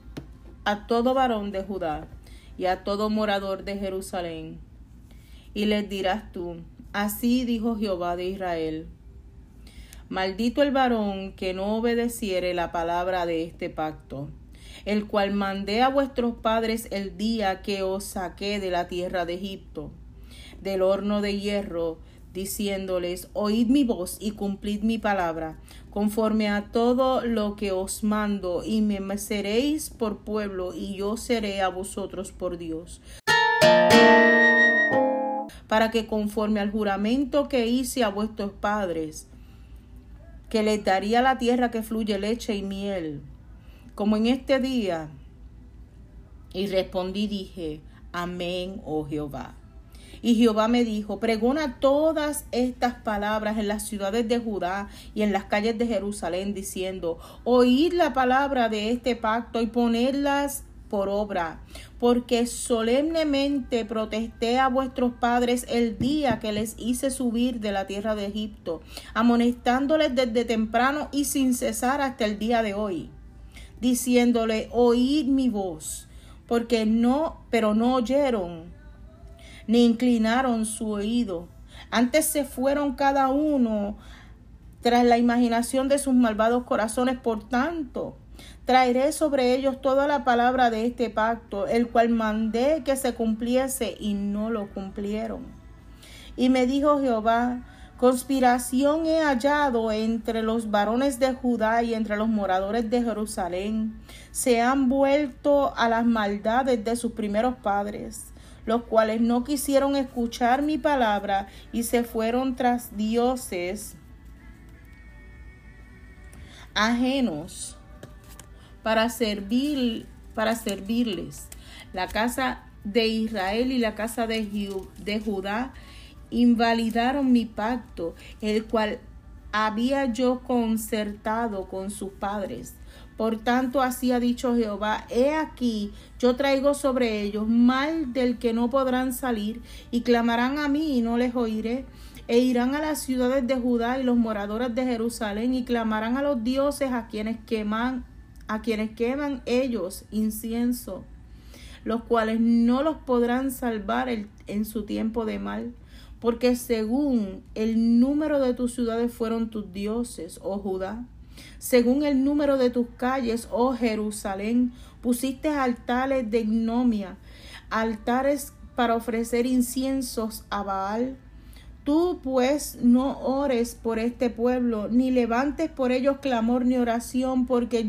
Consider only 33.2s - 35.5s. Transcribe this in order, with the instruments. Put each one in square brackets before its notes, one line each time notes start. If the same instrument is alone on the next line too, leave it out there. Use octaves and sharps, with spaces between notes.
[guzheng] A4 A#4 A#5 [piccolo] A6
[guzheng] F3 A#3 [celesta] D#5
[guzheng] A3 D4 E4 [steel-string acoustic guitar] A#3 [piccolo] A#6
[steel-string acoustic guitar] C4 G#5